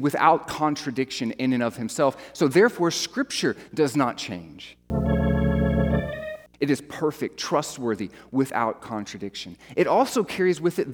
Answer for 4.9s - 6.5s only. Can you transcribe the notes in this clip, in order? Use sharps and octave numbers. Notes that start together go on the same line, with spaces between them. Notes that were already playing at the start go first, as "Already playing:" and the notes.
Already playing: D2 C#3 F3 A3
C#5
D5
D#5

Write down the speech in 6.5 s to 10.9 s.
It is perfect, trustworthy, without contradiction. It also carries with it